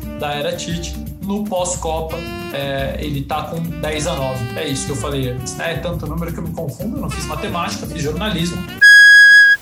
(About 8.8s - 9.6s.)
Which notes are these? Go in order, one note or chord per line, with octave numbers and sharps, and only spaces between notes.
G#6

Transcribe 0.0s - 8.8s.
da era Tite. No pós-Copa, é, ele tá com 10 a 9. É isso que eu falei antes. Né? É tanto número que eu me confundo, eu não fiz matemática, fiz jornalismo